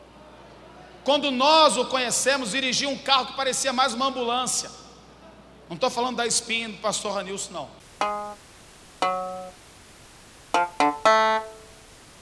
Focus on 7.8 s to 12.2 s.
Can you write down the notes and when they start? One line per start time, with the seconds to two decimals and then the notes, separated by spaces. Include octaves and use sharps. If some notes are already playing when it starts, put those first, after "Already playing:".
8.01 G#3
9.02 F#3
10.54 F3
10.80 D3
11.05 A3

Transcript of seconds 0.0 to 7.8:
Quando nós o conhecemos, dirigia um carro que parecia mais uma ambulância. Não estou falando da espinha do pastor Ranilson, não.